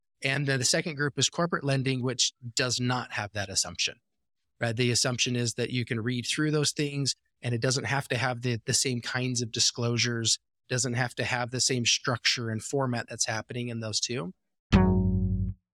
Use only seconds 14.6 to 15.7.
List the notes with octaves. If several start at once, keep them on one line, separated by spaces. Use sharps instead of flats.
G#1 F#2 D3 F#3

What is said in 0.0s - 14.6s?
And then the second group is corporate lending, which does not have that assumption. Right? The assumption is that you can read through those things and it doesn't have to have the, the same kinds of disclosures, doesn't have to have the same structure and format that's happening in those two.